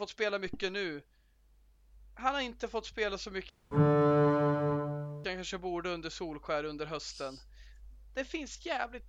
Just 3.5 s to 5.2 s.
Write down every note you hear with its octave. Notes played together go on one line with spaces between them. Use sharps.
D3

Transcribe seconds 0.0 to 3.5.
fått spela mycket nu. Han har inte fått spela så mycket